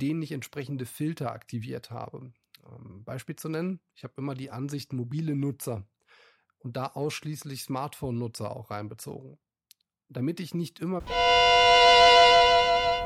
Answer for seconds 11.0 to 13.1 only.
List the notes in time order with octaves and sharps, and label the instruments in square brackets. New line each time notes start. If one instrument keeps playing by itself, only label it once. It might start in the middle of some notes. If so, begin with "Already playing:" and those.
[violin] B4 F5